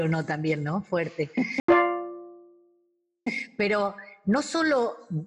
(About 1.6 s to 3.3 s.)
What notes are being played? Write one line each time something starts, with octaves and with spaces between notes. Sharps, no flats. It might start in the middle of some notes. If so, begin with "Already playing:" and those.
F4 D5 F5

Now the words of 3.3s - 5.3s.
Pero no solo